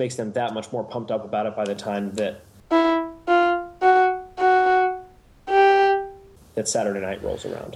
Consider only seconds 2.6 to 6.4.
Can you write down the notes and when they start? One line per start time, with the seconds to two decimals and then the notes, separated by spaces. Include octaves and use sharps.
2.72 E4
3.28 F4
3.82 F#4
4.39 F#4
5.50 G4